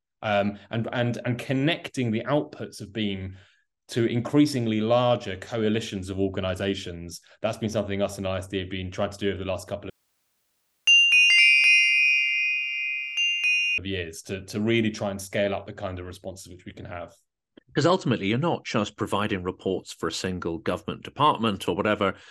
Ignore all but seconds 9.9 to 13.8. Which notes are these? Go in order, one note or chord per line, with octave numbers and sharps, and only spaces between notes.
F7
D#7
C7
D7
D#7
F7
D#7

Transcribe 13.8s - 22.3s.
of years to, to really try and scale up the kind of responses which we can have. Because ultimately, you're not just providing reports for a single government department or whatever.